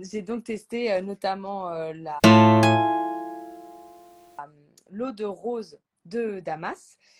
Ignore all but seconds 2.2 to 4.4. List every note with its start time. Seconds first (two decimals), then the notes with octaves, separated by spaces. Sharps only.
2.24 A2 A3 F4
2.63 G#5